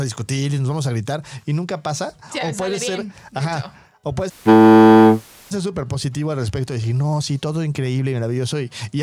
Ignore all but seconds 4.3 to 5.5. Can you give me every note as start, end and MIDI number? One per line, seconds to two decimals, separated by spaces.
4.47 5.11 45